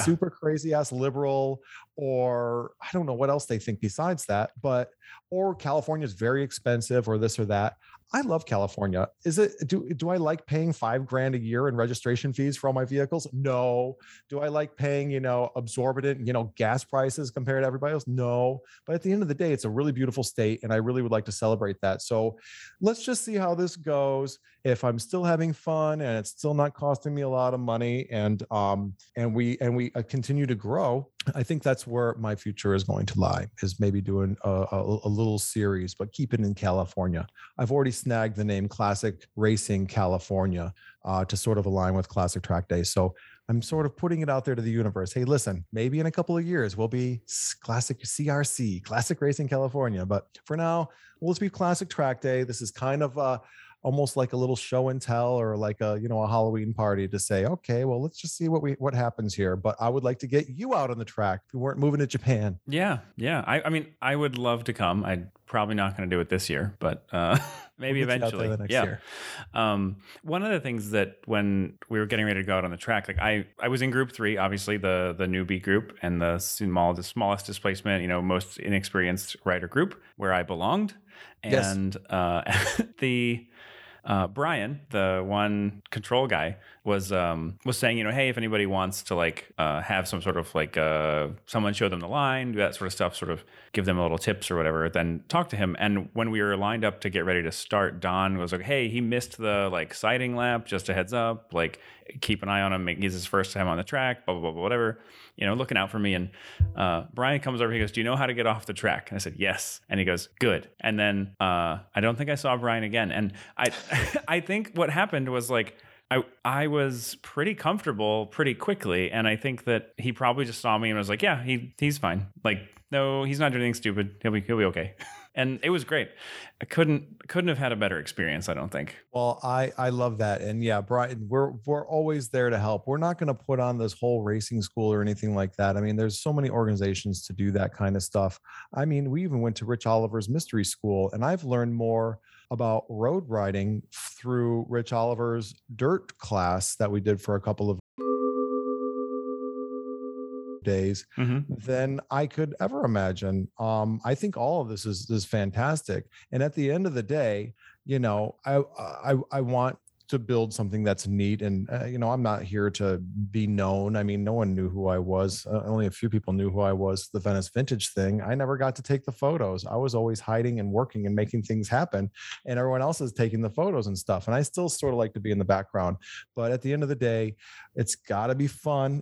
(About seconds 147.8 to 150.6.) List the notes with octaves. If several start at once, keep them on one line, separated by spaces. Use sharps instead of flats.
C4 G#4 B4 D6